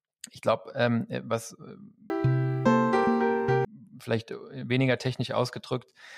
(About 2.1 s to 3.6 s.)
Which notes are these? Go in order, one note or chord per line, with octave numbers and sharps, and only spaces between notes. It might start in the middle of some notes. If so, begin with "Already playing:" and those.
Already playing: E4 G4
C3
A#3 A4 C5
G4 A#4
A#3
G4 A#4
C3 G4 A#4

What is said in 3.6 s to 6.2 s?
vielleicht weniger technisch ausgedrückt